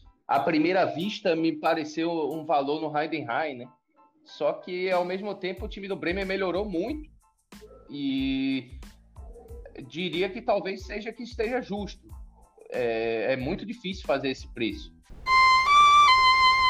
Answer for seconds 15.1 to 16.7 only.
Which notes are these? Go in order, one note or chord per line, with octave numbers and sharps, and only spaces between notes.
C6
D6
C6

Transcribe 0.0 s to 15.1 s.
à primeira vista me pareceu um valor no Heidenheim, né? Só que ao mesmo tempo o time do Bremen melhorou muito e diria que talvez seja que esteja justo. É, é muito difícil fazer esse preço.